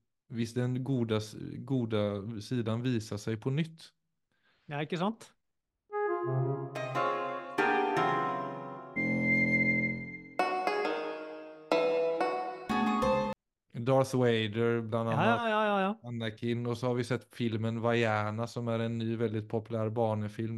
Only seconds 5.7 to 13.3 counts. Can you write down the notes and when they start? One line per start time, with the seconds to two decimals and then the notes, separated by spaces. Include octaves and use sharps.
5.92 G#4
6.08 F4
6.26 C3
6.41 C#3
6.75 C3 D#5
6.95 C4 F4 G#4 C#5
7.58 A#3 B3 D4 G4 G#4
7.96 C#3 E3 F#3 C4 F4 G#4
8.96 F1 C7
10.39 F#4
10.67 G#4
10.85 D#3
11.72 E3
12.21 F#4
12.69 A3 B3 C#4 D4 F#4 G#4 A5
12.86 G#4 C#6 D#6
13.02 C#2 G#3 C5 A5